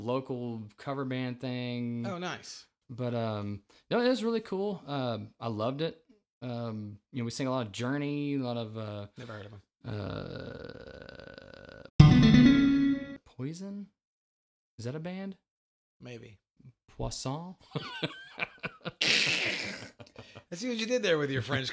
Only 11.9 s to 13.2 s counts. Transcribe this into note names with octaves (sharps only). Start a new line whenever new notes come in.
D3
B3
A3
B3
C#4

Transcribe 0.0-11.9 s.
local cover band thing. Oh, nice. But um, no, it was really cool. Um, I loved it. Um, you know, we sing a lot of Journey, a lot of uh, Never heard of them. uh,